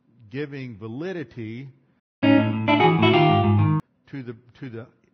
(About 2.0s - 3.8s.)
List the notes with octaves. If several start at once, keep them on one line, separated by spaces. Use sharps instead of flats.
A2 C#4 D#4
A2
A2
A2 D4 E4
F#4 G#4
E3
A2 E4 F#4
D#3 F4 G4
G#2
G#2
D#3